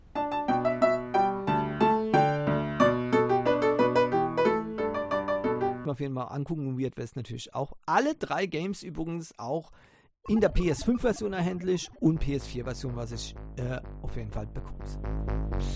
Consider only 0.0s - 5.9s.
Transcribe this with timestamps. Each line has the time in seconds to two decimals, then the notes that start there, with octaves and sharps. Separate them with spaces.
0.15 D4 A5
0.32 A5
0.48 B2 G5
0.65 E5
0.81 B2 E5
1.14 G3 G5
1.47 D2 A5
1.81 A3 A5
2.13 D3 G5
2.47 D2
2.80 B2 D5
3.13 B2 A4
3.29 G4
3.45 D4 B4
3.62 A4
3.79 B2 B4
3.96 B4
4.12 E3 G4
4.37 B4
4.45 A3 A4
4.78 G2 A4
4.94 D5
5.11 G2 D5
5.28 D5
5.44 B2 A4
5.61 G4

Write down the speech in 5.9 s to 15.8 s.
mir auf jeden Fall angucken und Weird West natürlich auch. Alle drei Games übrigens auch in der PS5-Version erhältlich und PS4-Version, was ich äh, auf jeden Fall begrüße.